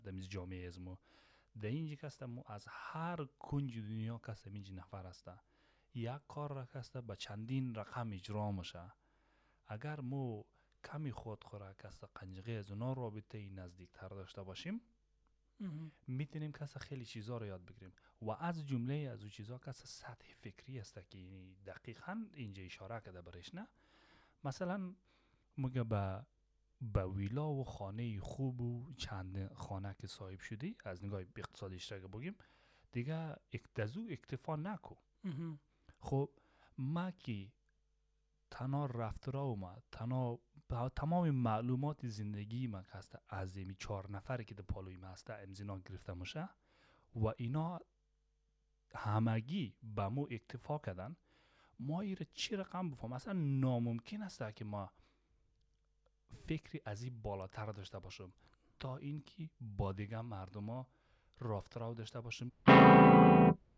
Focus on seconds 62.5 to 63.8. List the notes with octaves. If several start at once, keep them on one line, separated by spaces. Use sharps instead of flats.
E2 C#3 G3 A3 B3 C4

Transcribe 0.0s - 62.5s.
در جامعه از ما در اینجا کسته مو از هر کنج دنیا کسته اینجا نفر است یک کار را کسته به چندین رقم اجرا میشه. اگر مو کمی خود خوره کسته قنجقه از اونا رابطه نزدیک تر داشته باشیم می‌تونیم کس خیلی چیزها رو یاد بگیریم. و از جمله از او چیزها کس سطح فکری است که یعنی دقیقا اینجا اشاره کرده برش نه؟ مثلا مگه به به ویلا و خانه خوب و چند خانه که صاحب شدی از نگاه اقتصادیش را بگیم دیگه اکتزو اکتفا نکو خب ما که تنها رفترا ما تنها تمام معلومات زندگی ما هست از این چهار نفری که در پالوی ما هسته امزینا گرفته میشه و اینا همگی به مو اکتفا کردن. ما ایره چی رقم بفهم؟ اصلا ناممکن است که ما فکری از این بالاتر داشته باشم. تا اینکه با دیگه مردم ها رافتراو داشته باشیم